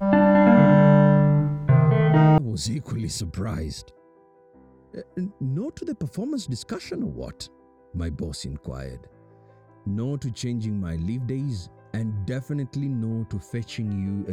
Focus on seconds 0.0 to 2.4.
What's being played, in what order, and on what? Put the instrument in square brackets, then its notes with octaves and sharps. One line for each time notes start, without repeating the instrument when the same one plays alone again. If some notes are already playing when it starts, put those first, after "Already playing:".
Already playing: [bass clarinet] G3
[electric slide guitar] D4
D4
A#3
D3
D3
[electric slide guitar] C3 [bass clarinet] D#3
[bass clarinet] D#3 [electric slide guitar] A3
[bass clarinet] D#3 [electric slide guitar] D#4